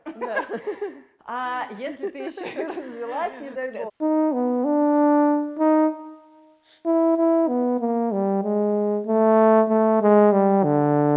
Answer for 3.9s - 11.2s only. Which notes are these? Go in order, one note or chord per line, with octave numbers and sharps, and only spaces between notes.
D#4
B3
D4
D#4
E4
E4
B3
A#3
G3
G#3
A3
A3
G#3
G3
D3